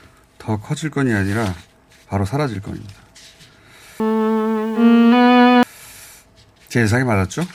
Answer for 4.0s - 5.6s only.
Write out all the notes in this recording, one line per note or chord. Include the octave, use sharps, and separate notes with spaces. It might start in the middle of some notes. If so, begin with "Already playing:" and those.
Already playing: A3
A#3
B3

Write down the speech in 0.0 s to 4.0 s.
더 커질 건이 아니라 바로 사라질 겁니다.